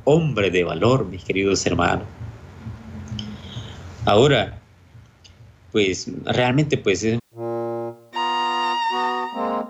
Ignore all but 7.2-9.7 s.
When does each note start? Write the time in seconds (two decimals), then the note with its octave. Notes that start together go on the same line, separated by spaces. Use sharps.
7.34 A#2
8.14 B3 F4 A#5
8.92 B3 F#4
9.34 G#3 A#3 C4